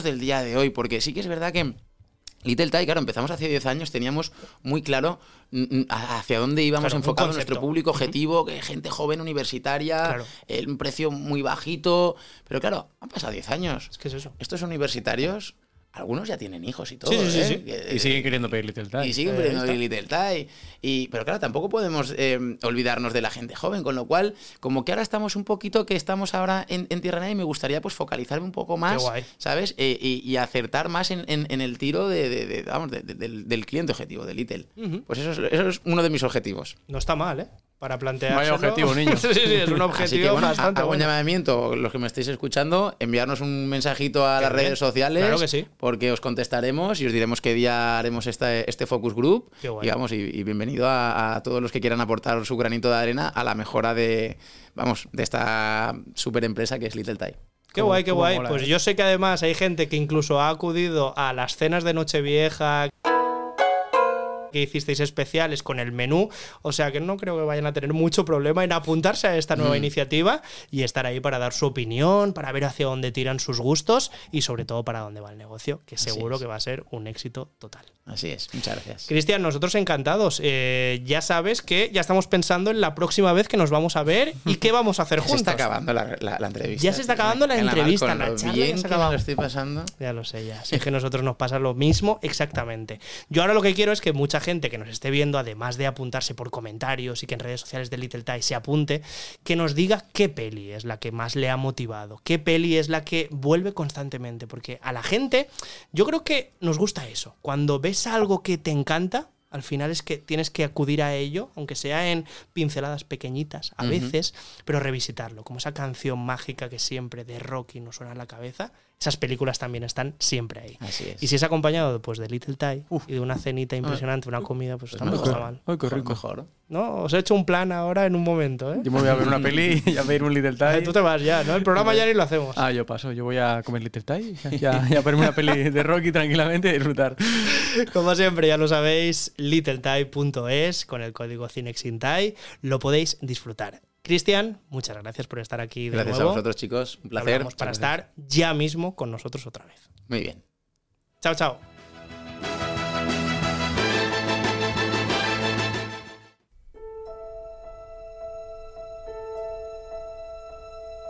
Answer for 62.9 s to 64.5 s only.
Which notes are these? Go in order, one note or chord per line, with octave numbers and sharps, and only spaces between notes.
B3 E4 A#4
G#4 C#5 F#5
A#3 B4 C5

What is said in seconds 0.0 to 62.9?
del día de hoy. Porque sí que es verdad que Little Thai, claro, empezamos hace 10 años, teníamos muy claro mm, mm, hacia dónde íbamos Claro, enfocado nuestro público objetivo, que gente joven universitaria, Claro. eh, un precio muy bajito. Pero claro, han pasado 10 años. ¿Qué es eso? Estos universitarios, algunos ya tienen hijos y todo. Sí, sí, sí, ¿eh? sí. Que- Y siguen queriendo pedir Little Thai. y siguen Eh, ahí está. Little Thai. Y, pero claro, tampoco podemos eh, olvidarnos de la gente joven, con lo cual, como que ahora estamos un poquito, que estamos ahora en, en Tierra y me gustaría pues focalizarme un poco más, guay. ¿sabes? Eh, y, y acertar más en, en- en el tiro de, de- de- vamos, de- de- del, del cliente objetivo, de Little. Pues eso es, eso es uno de mis objetivos. No está mal, ¿eh? Para plantear. Vaya objetivo, niño. sí, sí, es un Así objetivo que bueno, bastante hago un bueno. llamamiento, los que me estéis escuchando, enviarnos un mensajito a las bien. redes sociales. Claro que sí. Porque os contestaremos y os diremos qué día haremos este, este focus group. Qué guay. Y vamos, y, y bienvenido a, a todos los que quieran aportar su granito de arena a la mejora de, vamos, de esta super empresa que es Little Thai. Qué guay, qué guay. mola, pues eh. yo sé que además hay gente que incluso ha acudido a las cenas de Nochevieja